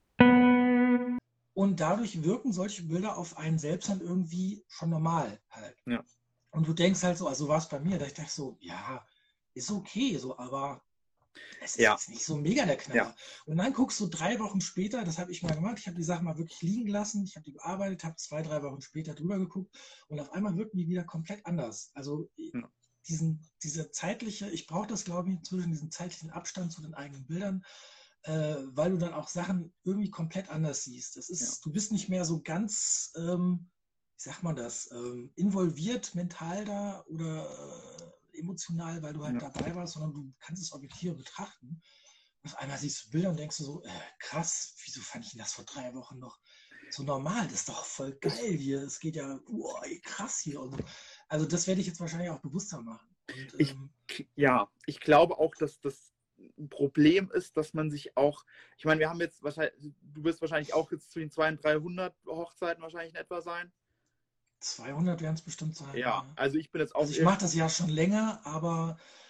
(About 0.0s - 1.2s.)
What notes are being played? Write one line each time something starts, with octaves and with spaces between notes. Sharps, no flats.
B3